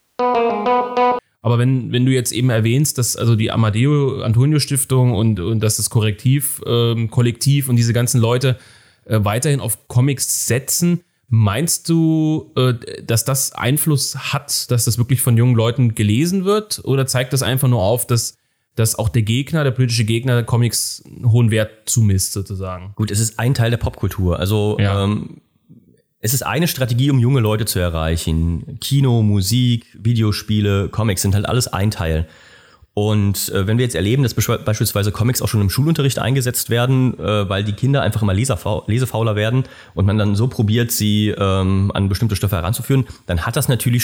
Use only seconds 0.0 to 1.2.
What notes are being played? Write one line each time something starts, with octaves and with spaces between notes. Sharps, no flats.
B3
A#3
G#3
B3
B3